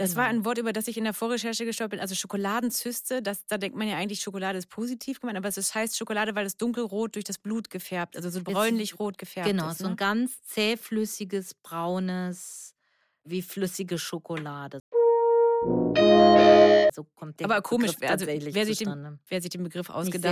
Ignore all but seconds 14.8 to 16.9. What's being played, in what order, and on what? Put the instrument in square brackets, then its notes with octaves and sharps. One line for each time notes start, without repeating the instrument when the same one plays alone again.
[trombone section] A#4
A#1 B2
[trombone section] G#2 G#3 F4 [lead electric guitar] D#5
[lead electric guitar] C#5 D#5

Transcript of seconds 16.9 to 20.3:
So kommt der Aber komisch, Begriff also, wer, sich den, wer sich den Begriff ausgedacht